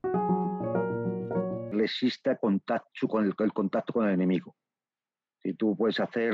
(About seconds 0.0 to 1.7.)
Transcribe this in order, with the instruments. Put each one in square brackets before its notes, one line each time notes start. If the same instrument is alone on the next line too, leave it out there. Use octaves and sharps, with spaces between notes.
[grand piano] F#4
F#3 G#4
F#3
F#3
A#2 C#5
F#3 A#4
A#2
F#3
A#2
A#4
F#3 C#5
A#2